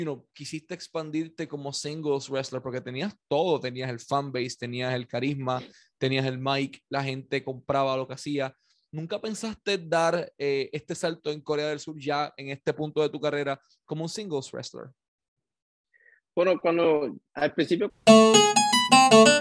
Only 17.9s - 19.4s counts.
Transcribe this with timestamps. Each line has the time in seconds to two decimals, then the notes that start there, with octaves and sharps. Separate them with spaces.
18.07 A3
18.34 G#4
18.56 G#5
18.73 B5
18.92 C4
19.11 A3
19.26 D4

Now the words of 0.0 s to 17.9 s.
know, quisiste expandirte como singles wrestler? Porque tenías todo, tenías el fanbase, tenías el carisma, tenías el mic, la gente compraba lo que hacía. ¿Nunca pensaste dar eh, este salto en Corea del Sur ya en este punto de tu carrera como un singles wrestler? Bueno, cuando al principio